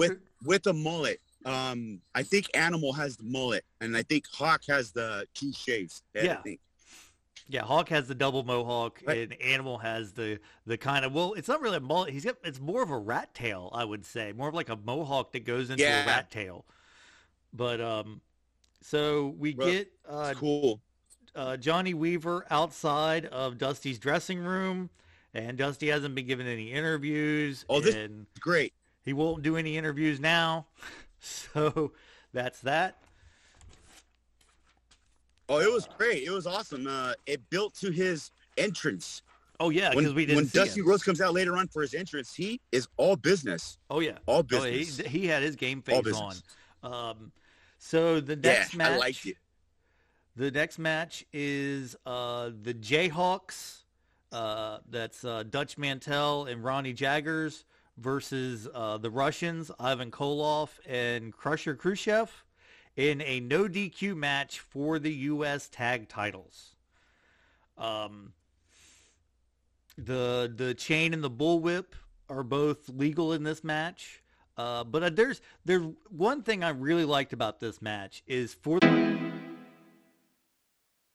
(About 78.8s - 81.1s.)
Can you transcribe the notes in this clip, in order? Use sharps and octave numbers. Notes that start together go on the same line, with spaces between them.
E3 G#3 B3 C4 E4